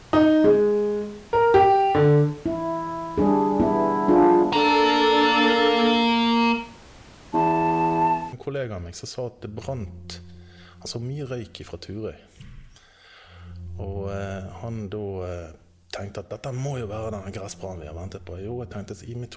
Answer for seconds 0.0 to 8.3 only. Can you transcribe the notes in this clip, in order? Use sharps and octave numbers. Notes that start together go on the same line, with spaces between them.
D#4
G#3
A#4
G4
D3
E4
G3 D4 G#4
B3 E4
D4 F4 G#4
A#3 D4 A4 A#4
E2 A5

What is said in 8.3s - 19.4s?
en kollega av meg som sa at det brant altså mye røyk fra Turøy. Og eh, han da eh, tenkte at dette må jo være denne gressbrannen vi har ventet på. Jo, jeg tenkte I mitt